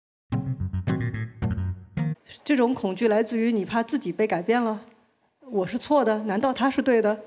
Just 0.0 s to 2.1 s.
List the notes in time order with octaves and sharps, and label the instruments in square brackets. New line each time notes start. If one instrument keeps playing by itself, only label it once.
[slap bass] A#2 [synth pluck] C#3 F#3 C4
[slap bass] C3
F#2
F#2
[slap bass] A2 [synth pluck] C3 D#3 F#3 C4 F#4
[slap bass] A#2
A2
[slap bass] F#2 [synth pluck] A#2 F#3 A3
[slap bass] F2
F#2
[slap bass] D#3 [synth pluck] F3 A#3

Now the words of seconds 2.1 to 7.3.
这种恐惧来自于你怕自己被改变了，我是错的，难道他是对的？